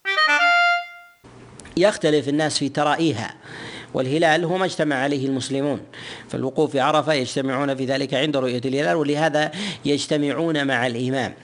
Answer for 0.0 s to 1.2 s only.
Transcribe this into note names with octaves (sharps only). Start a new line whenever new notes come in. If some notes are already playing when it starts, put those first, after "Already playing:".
G4
D#5
D4
F5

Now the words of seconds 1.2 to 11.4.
يختلف الناس في ترائيها. والهلال هو ما اجتمع عليه المسلمون. فالوقوف في عرفة يجتمعون في ذلك عند رؤية الهلال ولهذا يجتمعون مع الإمام.